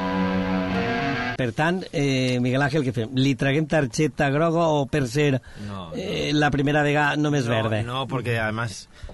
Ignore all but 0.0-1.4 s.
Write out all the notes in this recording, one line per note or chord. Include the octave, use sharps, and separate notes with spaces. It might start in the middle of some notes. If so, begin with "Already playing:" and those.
Already playing: F#2 B3
B2
A#2 A#3
B2
C#3
B2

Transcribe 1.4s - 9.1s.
Per tant, eh, Miguel Ángel, què fem? Li traguem targeta groga o per ser No, eh, la primera vegada només no, verde? No, porque además